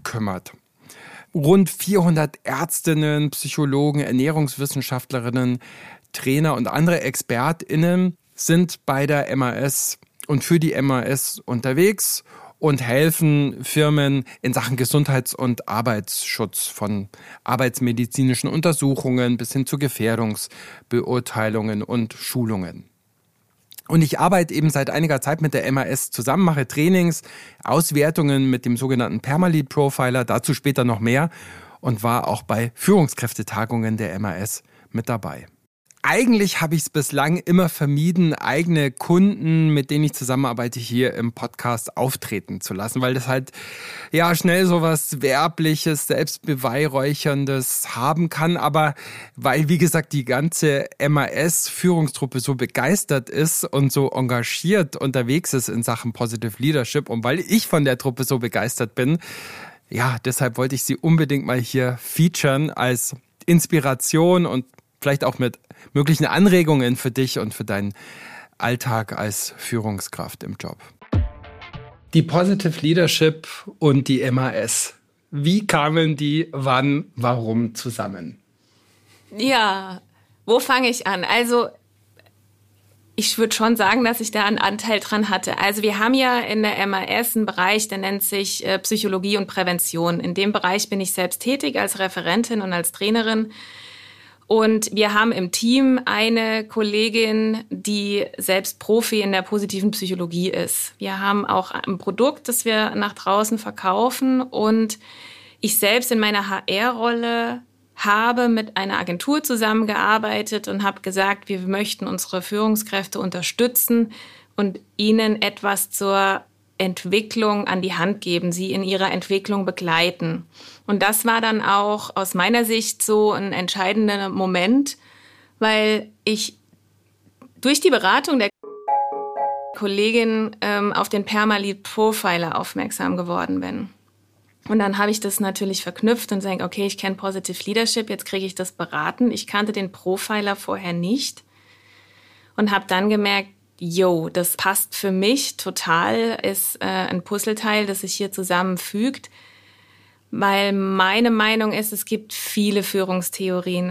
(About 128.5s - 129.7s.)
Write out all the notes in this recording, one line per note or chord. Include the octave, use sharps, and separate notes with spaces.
G#4
C#5 F5 G#5
G#4
C#5 F5 G#5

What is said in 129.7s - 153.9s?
Kollegin ähm, auf den Permalead Profiler aufmerksam geworden bin. Und dann habe ich das natürlich verknüpft und sage, okay, ich kenne Positive Leadership, jetzt kriege ich das beraten. Ich kannte den Profiler vorher nicht und habe dann gemerkt, yo, das passt für mich total, ist äh, ein Puzzleteil, das sich hier zusammenfügt. Weil meine Meinung ist, es gibt viele Führungstheorien,